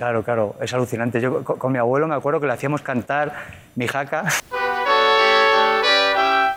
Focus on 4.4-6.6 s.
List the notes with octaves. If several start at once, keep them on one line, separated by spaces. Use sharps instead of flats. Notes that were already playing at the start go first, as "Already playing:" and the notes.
B3 F#4 G4 B4
B3 D4 F#4 A4 C#5
A3 C#4 E4 G4
A3 D4 G4
C#4 G4 B4 D5
C#4 E4 G4 E5 G5